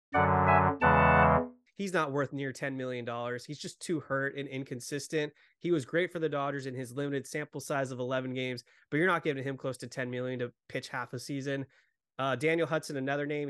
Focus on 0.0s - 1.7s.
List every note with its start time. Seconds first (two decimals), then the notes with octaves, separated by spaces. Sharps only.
0.14 F#2 D3 F#3 D5 F#5
0.47 E5 G#5
0.81 E2 C#3 E3 G#3 F#5 A5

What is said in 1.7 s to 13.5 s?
He's not worth near $10 million. He's just too hurt and inconsistent. He was great for the Dodgers in his limited sample size of 11 games, but you're not giving him close to 10 million to pitch half a season. Uh, Daniel Hudson, another name.